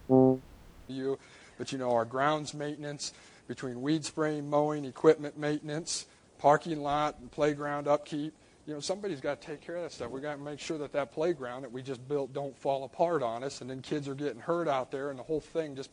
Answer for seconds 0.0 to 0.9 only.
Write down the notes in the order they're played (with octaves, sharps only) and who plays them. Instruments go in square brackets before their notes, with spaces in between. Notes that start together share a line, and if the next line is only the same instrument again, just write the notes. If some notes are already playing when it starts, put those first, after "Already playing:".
[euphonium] C3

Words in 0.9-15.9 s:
you. But you know, our grounds maintenance, between weed spraying, mowing, equipment maintenance, parking lot, and playground upkeep, you know, somebody's got to take care of that stuff. We've got to make sure that that playground that we just built don't fall apart on us, and then kids are getting hurt out there, and the whole thing just